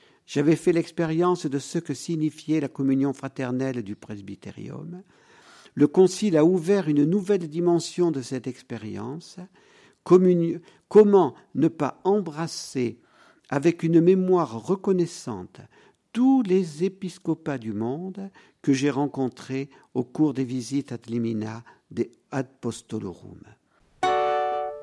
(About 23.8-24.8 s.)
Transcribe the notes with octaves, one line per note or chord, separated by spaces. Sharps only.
F#4 A4 D5 F#5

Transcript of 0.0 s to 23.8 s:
j'avais fait l'expérience de ce que signifiait la communion fraternelle du presbytérium, le Concile a ouvert une nouvelle dimension de cette expérience. Comment ne pas embrasser avec une mémoire reconnaissante tous les épiscopats du monde que j'ai rencontrés au cours des visites ad limina des Apostolorum.